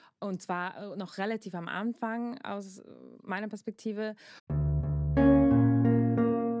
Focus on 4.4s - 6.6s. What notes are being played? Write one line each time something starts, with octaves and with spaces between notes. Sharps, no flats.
D2
D2
A#3 C#4
A#2
A#3
A#3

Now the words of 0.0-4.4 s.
und zwar äh, noch relativ am Anfang aus äh, meiner Perspektive.